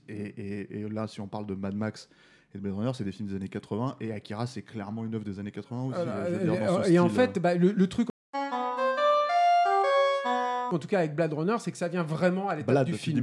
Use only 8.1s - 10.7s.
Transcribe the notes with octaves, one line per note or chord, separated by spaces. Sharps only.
C#4
B3
C5
D5
F5
G4
C#5
B3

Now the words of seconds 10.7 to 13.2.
en tout cas avec Blade Runner, c'est que ça vient vraiment à l'étape du film.